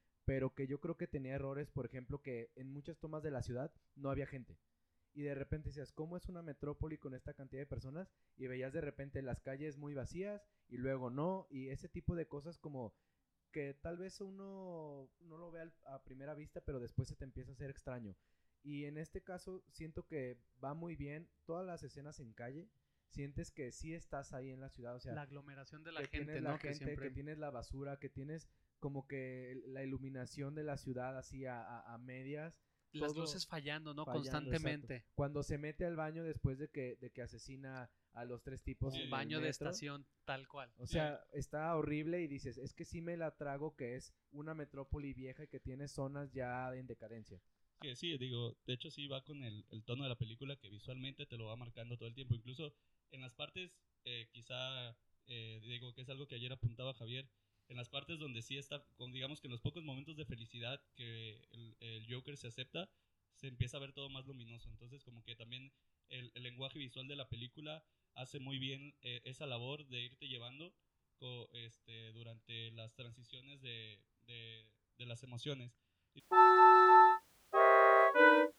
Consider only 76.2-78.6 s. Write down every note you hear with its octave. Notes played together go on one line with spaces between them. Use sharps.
F#4 A5 E6
G4 A#4 C5 C#5 D#5 E5
D4 D#4 A#4 B4